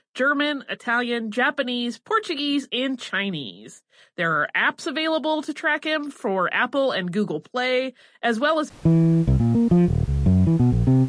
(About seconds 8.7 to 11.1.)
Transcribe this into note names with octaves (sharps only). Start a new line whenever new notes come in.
E3
C2
A#2
A#3
F3
D#1
C#2
F#2
E3
B2
A#1
C3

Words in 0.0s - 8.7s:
German, Italian, Japanese, Portuguese, and Chinese. There are apps available to track him for Apple and Google Play, as well as